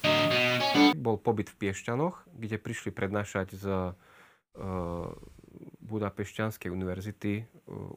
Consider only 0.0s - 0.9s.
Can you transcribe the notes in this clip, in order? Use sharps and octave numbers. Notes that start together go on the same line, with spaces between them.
D3 F#3 D#5
B2
C#4
G3 B3 D4 A4